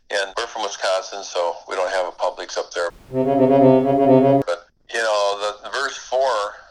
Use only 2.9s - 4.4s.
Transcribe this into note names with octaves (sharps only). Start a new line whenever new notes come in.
C3
C#3
C3
C#3
C3
C#3
C#3
C3
C#3